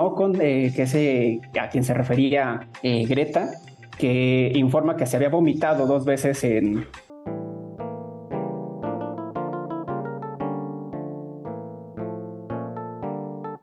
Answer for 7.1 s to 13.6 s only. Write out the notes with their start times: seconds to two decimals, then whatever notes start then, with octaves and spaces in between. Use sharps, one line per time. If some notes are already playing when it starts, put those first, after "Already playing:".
Already playing: D4
7.26 A2 E3 G3
7.78 A2 E3 A#3
8.31 C#3 E3 G3 A#3
8.83 A2 F3 A#3 D4
9.01 D4
9.18 E4
9.35 D3 F3 A#3 F4
9.53 F4
9.70 E4
9.88 C#3 G3 A#3 F4
10.05 A#4
10.22 A4
10.40 D3 G3 A#3 C#4
10.93 D3 F3 A3
11.45 A2 E3 A#3
11.97 A2 F3 A3
12.50 A#2 F3 A3 C#4
12.77 A4
13.03 D3 G3 A#3
13.44 A4